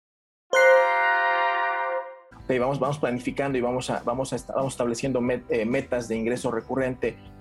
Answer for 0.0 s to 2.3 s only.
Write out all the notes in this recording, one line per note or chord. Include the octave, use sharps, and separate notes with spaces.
F4 G4 C5 A#5 F#6 C7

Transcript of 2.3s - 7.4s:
vamos, vamos planificando y vamos, a, vamos, a, vamos estableciendo eh, metas de ingreso recurrente